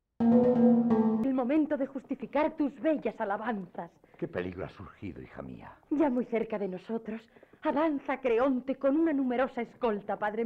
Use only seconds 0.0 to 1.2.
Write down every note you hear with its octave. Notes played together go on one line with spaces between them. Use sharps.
A#3
B3
B3
A#3
A3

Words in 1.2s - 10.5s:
el momento de justificar tus bellas alabanzas. ¿Qué peligro ha surgido, hija mía? Ya muy cerca de nosotros, avanza Creonte con una numerosa escolta, padre